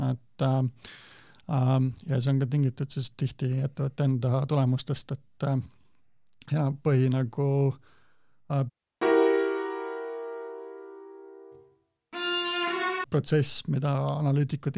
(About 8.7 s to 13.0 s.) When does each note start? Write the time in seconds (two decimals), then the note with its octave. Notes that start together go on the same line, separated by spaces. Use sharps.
9.01 E4 F#4 G4 A#4
12.14 F4
12.70 F#4